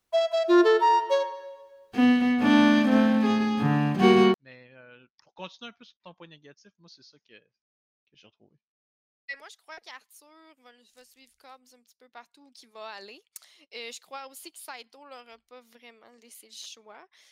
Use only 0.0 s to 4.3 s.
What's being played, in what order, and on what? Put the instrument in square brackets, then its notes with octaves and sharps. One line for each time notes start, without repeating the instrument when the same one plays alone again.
[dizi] E5
E5
F4
A4
A#5
C#5
[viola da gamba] B3
A3 D4
A3 C4
G#4
D3
G3 A#3 F#4